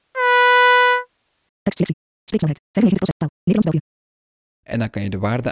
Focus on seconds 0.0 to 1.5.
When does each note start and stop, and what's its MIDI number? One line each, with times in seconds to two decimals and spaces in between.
0.18 0.99 71